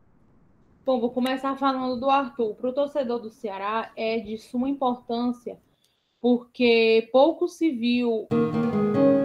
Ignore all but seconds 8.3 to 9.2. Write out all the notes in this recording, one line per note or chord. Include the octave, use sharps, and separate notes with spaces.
D#3 A#3
D#3 A#3
B3
G#3
D#3 C#4